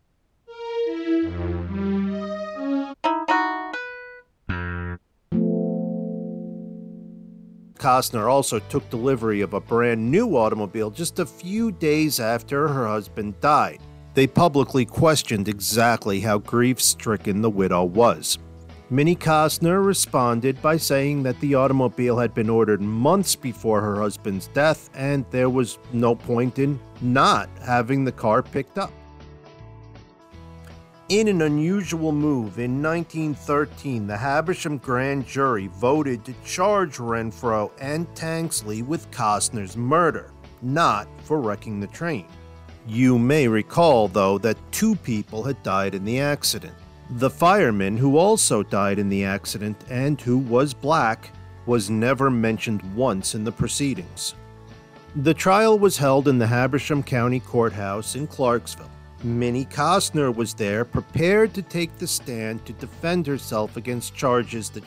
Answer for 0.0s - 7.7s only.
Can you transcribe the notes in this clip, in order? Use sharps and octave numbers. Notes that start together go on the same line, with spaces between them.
A#4
E4
F2
G3
D#5
C#4
D#4 E4
D#4 E4 F#4
B4
F2
F3 A3 B3